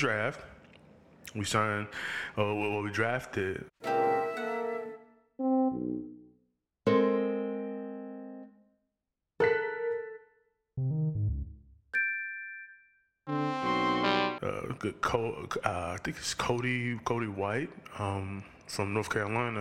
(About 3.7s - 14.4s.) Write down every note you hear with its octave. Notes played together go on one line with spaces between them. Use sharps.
C#2 A#2 C4 E4 G4 A#4 E5
A#3 A4 F#5
C4
B1
G#3 C4 A4 A#4
A4 A#4 F#6 B6
C3
D#3
G#2
C#2
G6 A6 D7
D3 C4
B1 F#4 C6
G3